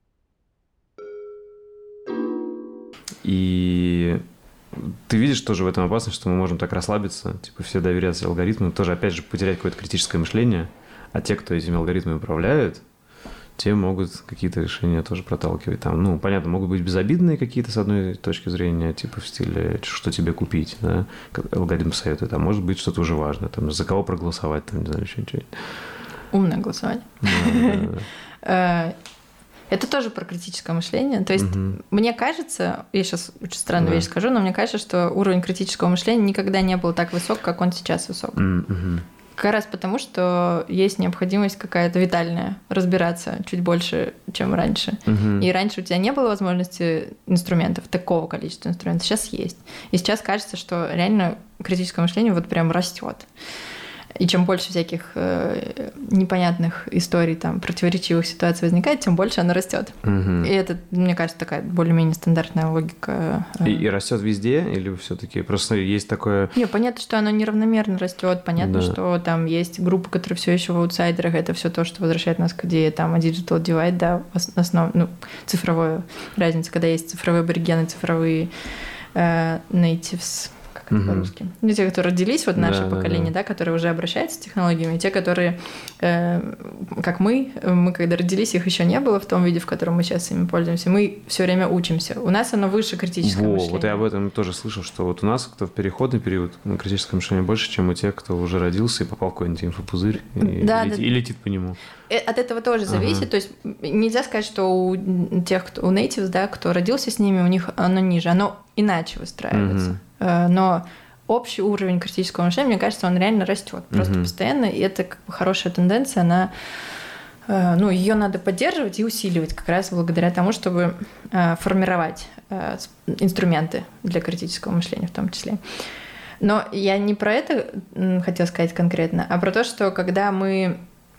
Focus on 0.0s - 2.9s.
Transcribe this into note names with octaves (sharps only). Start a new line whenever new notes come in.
G#4
A#3 D4 D#4 F4 G4 B4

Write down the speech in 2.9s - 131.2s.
и ты видишь тоже в этом опасность, что мы можем так расслабиться, типа все доверяться алгоритму, тоже опять же потерять какое-то критическое мышление, а те, кто этими алгоритмами управляют, те могут какие-то решения тоже проталкивать. Там, ну, понятно, могут быть безобидные какие-то с одной точки зрения, типа в стиле, что тебе купить, да, алгоритм советует, а может быть что-то уже важное, там, за кого проголосовать, там, не знаю, еще что-нибудь. Умное голосовать. Э, это тоже про критическое мышление. То есть, угу. мне кажется, я сейчас очень странную да. вещь скажу, но мне кажется, что уровень критического мышления никогда не был так высок, как он сейчас высок. Угу. Как раз потому, что есть необходимость какая-то витальная разбираться чуть больше, чем раньше. Угу. И раньше у тебя не было возможности инструментов, такого количества инструментов. Сейчас есть. И сейчас кажется, что реально критическое мышление вот прям растет. И чем больше всяких э, непонятных историй, там, противоречивых ситуаций возникает, тем больше оно растет. Угу. И это, мне кажется, такая более-менее стандартная логика. Э. И, и растет везде, или все-таки просто есть такое. Не, понятно, что оно неравномерно растет. Понятно, да. что там есть группы, которые все еще в аутсайдерах. Это все то, что возвращает нас к идее там digital divide, да, основ, ну, цифровую разницу, когда есть цифровые аборигены, цифровые э, natives как это по-русски. Ну, те, которые родились, вот наше да, поколение, да, да. да, которые уже обращаются с технологиями, и те, которые, э, как мы, мы когда родились, их еще не было в том виде, в котором мы сейчас ими пользуемся. Мы все время учимся. У нас оно выше критического Во, мышления. Вот я об этом тоже слышал, что вот у нас кто в переходный период ну, критическое мышление больше, чем у тех, кто уже родился и попал в какой-нибудь инфопузырь и, да, и, да. и летит по нему. Э, от этого тоже зависит. Ага. То есть нельзя сказать, что у тех, кто у natives, да, кто родился с ними, у них оно ниже, оно иначе выстраивается. Угу. Э, но общий уровень критического мышления, мне кажется, он реально растет просто угу. постоянно, и это как бы хорошая тенденция, она э, ну, ее надо поддерживать и усиливать как раз благодаря тому, чтобы э, формировать инструменты для критического мышления в том числе. Но я не про это хотела сказать конкретно, а про то, что когда мы